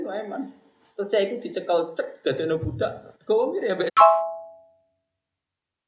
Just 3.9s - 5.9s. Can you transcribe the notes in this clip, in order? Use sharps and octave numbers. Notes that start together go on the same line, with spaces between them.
E5 G#5 C6 C#6 E6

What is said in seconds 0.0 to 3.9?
wae man. Terus saya itu dicekel cek jadi no budak. Kau mirip ya